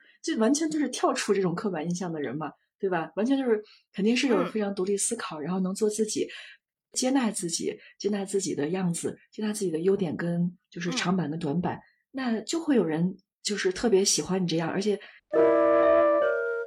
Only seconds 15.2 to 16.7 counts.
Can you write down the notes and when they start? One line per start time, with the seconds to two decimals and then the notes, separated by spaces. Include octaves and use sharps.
15.34 E4 F4 A#4 D5 D#5
15.83 E5
16.22 A#4 C#5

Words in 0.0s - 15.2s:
就完全就是跳出这种刻板印象的人嘛，对吧？完全就是肯定是有非常独立思考，然后能做自己。接纳自己，接纳自己的样子，接纳自己的优点跟就是长板跟短板，那就会有人就是特别喜欢你这样，而且